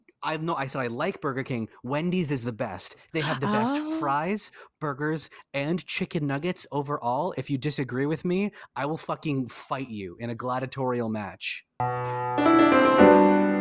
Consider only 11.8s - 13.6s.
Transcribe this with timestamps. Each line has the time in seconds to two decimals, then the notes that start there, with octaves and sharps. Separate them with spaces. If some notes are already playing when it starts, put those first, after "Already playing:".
Already playing: B2
12.38 D4
12.45 E4
12.59 D4
12.72 C4
12.85 C4
12.98 G3 B3 D4 F#4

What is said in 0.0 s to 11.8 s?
I know. I said I like Burger King. Wendy's is the best. They have the best Oh. fries, burgers, and chicken nuggets overall. If you disagree with me, I will fucking fight you in a gladiatorial match.